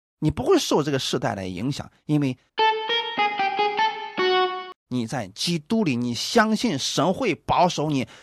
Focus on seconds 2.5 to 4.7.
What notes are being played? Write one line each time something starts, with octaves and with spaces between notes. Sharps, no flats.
A4
A#4
G#4
G4
G#4
A4
F#4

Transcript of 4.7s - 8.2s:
你在基督里，你相信神会保守你，